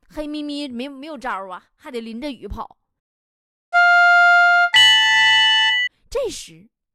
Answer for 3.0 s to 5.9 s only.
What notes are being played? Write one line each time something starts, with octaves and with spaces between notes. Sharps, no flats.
F5
A5 B6 F#7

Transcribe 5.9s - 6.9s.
这时，